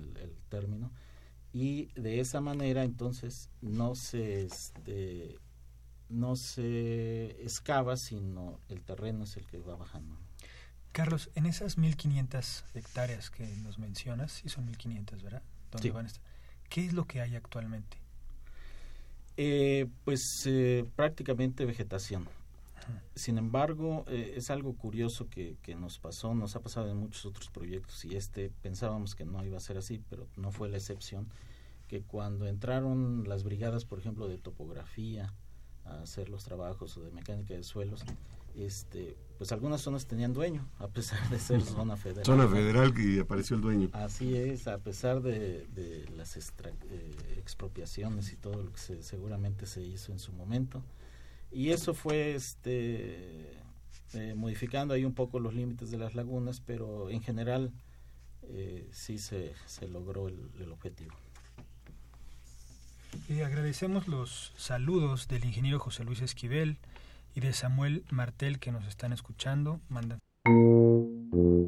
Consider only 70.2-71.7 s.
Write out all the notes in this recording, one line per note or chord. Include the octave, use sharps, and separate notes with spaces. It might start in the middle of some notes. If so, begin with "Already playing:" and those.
A#2 A#3
F2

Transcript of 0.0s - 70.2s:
el, término, y de esa manera entonces no se este, no se excava, sino el terreno es el que va bajando. Carlos, en esas 1500 hectáreas que nos mencionas, sí son 1500, ¿verdad? ¿Dónde van a estar? ¿Qué es lo que hay actualmente? Eh, pues eh, prácticamente vegetación. Sin embargo, eh, es algo curioso que, que, nos pasó, nos ha pasado en muchos otros proyectos y este pensábamos que no iba a ser así, pero no fue la excepción, que cuando entraron las brigadas, por ejemplo, de topografía, a hacer los trabajos o de mecánica de suelos, este, pues algunas zonas tenían dueño, a pesar de ser zona federal. Zona federal y apareció el dueño. Así es, a pesar de, de las eh, expropiaciones y todo lo que se, seguramente se hizo en su momento. Y eso fue este, eh, modificando ahí un poco los límites de las lagunas, pero en general eh, sí se, se logró el, el objetivo. Agradecemos los saludos del ingeniero José Luis Esquivel y de Samuel Martel que nos están escuchando, mandan